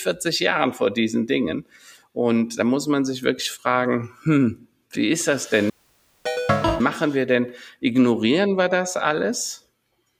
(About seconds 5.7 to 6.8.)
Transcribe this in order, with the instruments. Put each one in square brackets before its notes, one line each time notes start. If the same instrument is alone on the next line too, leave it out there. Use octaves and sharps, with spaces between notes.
[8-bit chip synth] B4 D#5 G5
B4
[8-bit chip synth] G#2 D3 G#3 [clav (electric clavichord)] C#5 E5 F5
[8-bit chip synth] A1 G#2 A#5 [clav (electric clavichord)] D#4 E4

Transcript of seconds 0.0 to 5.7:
40 Jahren vor diesen Dingen. Und da muss man sich wirklich fragen, hm, wie ist das denn?